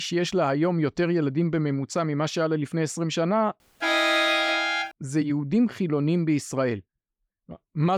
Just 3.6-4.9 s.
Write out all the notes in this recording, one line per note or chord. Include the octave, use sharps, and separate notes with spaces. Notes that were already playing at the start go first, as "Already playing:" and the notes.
E4 D#5 F5 G5 G#5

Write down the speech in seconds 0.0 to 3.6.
שיש לה היום יותר ילדים בממוצע ממה שהיה לה לפני 20 שנה,